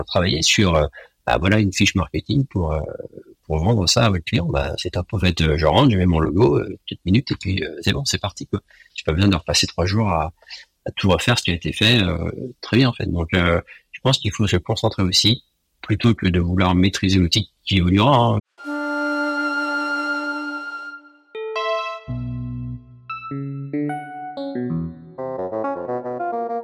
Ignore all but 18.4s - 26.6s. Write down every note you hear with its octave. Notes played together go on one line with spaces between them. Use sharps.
D4 F6
A4
E5 C6
E6
B1 B2
E6
C#3
D3
F#5
C#4
B2
E2
C3
F#2
A2
C#4
F2
B2
B2
F4
A#3
A#3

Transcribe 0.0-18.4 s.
travaillé sur, euh, bah, voilà une fiche marketing pour pour vendre ça à votre client. Bah c'est top. En fait, je rentre, je mets mon logo, quelques minutes et puis c'est bon, c'est parti. Quoi. J'ai pas besoin de repasser trois jours à, à tout refaire ce qui a été fait. très bien en fait. Donc je pense qu'il faut se concentrer aussi plutôt que de vouloir maîtriser l'outil qui évoluera. Hein.